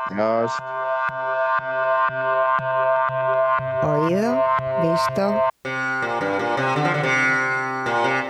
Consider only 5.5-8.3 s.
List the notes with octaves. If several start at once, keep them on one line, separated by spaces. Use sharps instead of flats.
C3
A#2
G2
A#2
C3
D3
F3
D3
C3
A#2
C3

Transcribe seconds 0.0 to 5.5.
Adiós. Oído, visto,